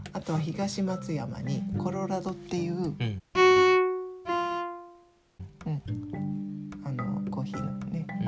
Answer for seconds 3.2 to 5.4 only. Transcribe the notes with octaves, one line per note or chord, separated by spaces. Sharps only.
F#4
F4